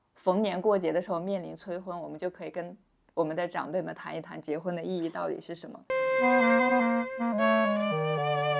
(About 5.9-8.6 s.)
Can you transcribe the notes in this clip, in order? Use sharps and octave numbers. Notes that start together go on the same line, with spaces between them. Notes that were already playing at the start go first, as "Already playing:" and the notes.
Already playing: C5
B3
A#3
B3
B3
A#3
A#3
G#3
A3 C#5
G#3
D5
D#3
D3